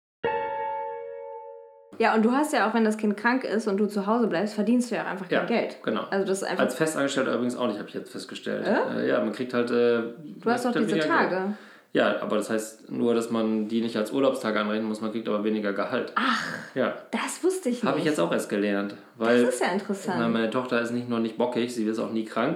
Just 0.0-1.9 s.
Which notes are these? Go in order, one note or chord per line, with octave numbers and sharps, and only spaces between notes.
A#4 C#5 A5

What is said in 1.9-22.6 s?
Ja, und du hast ja auch, wenn das Kind krank ist und du zu Hause bleibst, verdienst du ja auch einfach kein Ja, Geld. genau. Also das ist einfach, Als Festangestellter übrigens auch nicht, habe ich jetzt festgestellt. Äh? ja, man kriegt halt. Äh, du hast doch diese Tage. Ja, aber das heißt nur, dass man die nicht als Urlaubstage anrechnen muss, man kriegt aber weniger Gehalt. Ach. Ja, Das wusste ich nicht. habe ich jetzt auch erst gelernt. Weil Das ist ja interessant. na, meine Tochter ist nicht nur nicht bockig, sie ist auch nie krank.